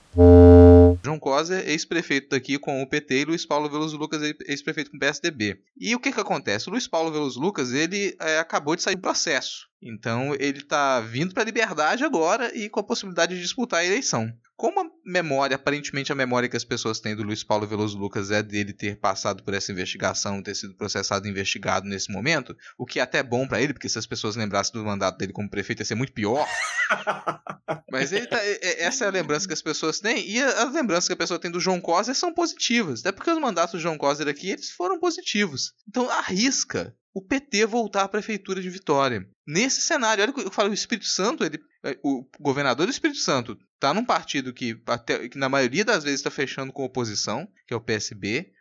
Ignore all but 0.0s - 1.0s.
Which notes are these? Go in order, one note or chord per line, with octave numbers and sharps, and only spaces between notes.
F2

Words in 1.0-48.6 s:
João Coser, ex-prefeito daqui com o PT, e Luiz Paulo Veloso Lucas, ex-prefeito com o PSDB. E o que que acontece? O Luiz Paulo Veloso Lucas, ele é, acabou de sair do processo. Então ele está vindo para a liberdade agora e com a possibilidade de disputar a eleição. Como a memória, aparentemente a memória que as pessoas têm do Luiz Paulo Veloso Lucas é dele ter passado por essa investigação, ter sido processado e investigado nesse momento, o que é até bom para ele, porque se as pessoas lembrassem do mandato dele como prefeito ia ser muito pior. Mas ele tá, essa é a lembrança que as pessoas têm, e as lembranças que a pessoa tem do João Coser são positivas, até porque os mandatos do João Coser aqui eles foram positivos. Então arrisca o PT voltar à prefeitura de Vitória. Nesse cenário, olha que eu falo, o Espírito Santo, ele, o governador do Espírito Santo tá num partido que, até, que na maioria das vezes está fechando com oposição, que é o PSB.